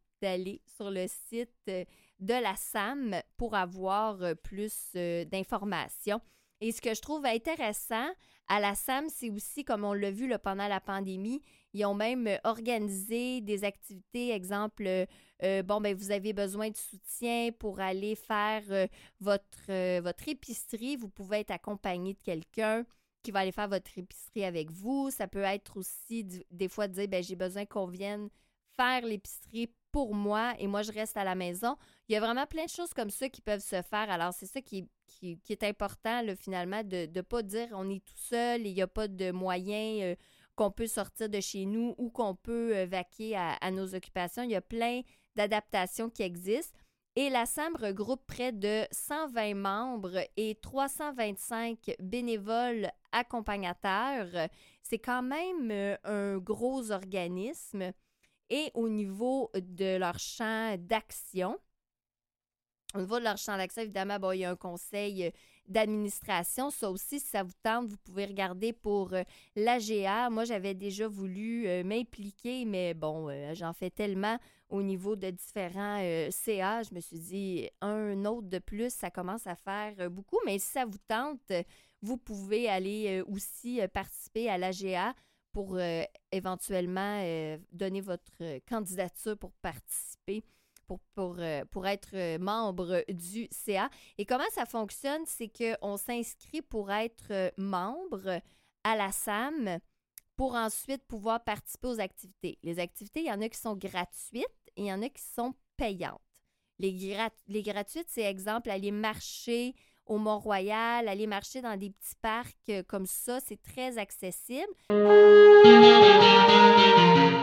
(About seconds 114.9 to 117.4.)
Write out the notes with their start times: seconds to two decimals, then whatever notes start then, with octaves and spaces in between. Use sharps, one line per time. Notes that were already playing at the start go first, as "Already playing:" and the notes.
Already playing: G#3
115.07 G#4
115.64 A#3
115.83 A#3
116.02 G3
116.21 G3 A#4
116.48 G#3
116.77 G3
116.97 F3
117.15 C#3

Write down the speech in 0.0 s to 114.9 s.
d'aller sur le site euh, de la SAM pour avoir plus d'informations. Et ce que je trouve intéressant à la SAM, c'est aussi, comme on l'a vu pendant la pandémie, ils ont même euh, organisé des activités, exemple, euh, euh, bon, ben vous avez besoin de soutien pour aller faire votre, épicerie. Vous pouvez être accompagné de quelqu'un qui va aller faire votre épicerie avec vous. Ça peut être aussi des fois de dire, ben j'ai besoin qu'on vienne faire l'épicerie pour moi et moi je reste à la maison. Il y a vraiment plein de choses comme ça qui peuvent se faire. Alors c'est ça qui, est important finalement de ne pas dire on est tout seul et il n'y a pas de moyens euh, qu'on peut sortir de chez nous ou qu'on peut euh, vaquer à, à, nos occupations. Il y a plein d'adaptations qui existent. Et la SAM regroupe près de 120 membres et 325 bénévoles accompagnateurs. C'est quand même euh, un gros organisme et au niveau de leur champ d'action. Au niveau de leur champ d'action, évidemment, bon, il y a un conseil euh, d'administration. Ça aussi, si ça vous tente, vous pouvez regarder pour euh, l'AGA. Moi, j'avais déjà voulu euh, m'impliquer, mais bon, j'en fais tellement au niveau de différents CA. Je me suis dit, un autre de plus, ça commence à faire beaucoup. Mais si ça vous tente, vous pouvez aller aussi participer à l'AGA pour euh, éventuellement euh, donner votre candidature pour participer. Pour, euh, être membre du CA. Et comment ça fonctionne? C'est qu'on s'inscrit pour être membre à la SAM pour ensuite pouvoir participer aux activités. Les activités, il y en a qui sont gratuites et il y en a qui sont payantes. Les, les gratuites, c'est exemple aller marcher au Mont-Royal, aller marcher dans des petits parcs comme ça, c'est très accessible.